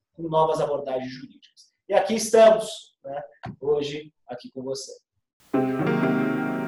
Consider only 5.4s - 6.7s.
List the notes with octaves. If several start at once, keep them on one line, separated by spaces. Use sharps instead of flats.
C3 G#3 C4
D#3 F#3
A#3
C3 A#3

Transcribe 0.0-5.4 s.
com novas abordagens jurídicas. E aqui estamos, né, hoje, aqui com você